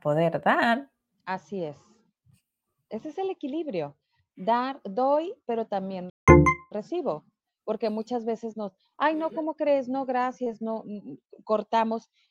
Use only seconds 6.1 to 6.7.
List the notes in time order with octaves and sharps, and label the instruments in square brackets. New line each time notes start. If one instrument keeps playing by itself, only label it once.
[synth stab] D#2 D3 F3 C6
C6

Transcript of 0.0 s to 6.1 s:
poder dar. Así es. Ese es el equilibrio. Dar, doy, pero también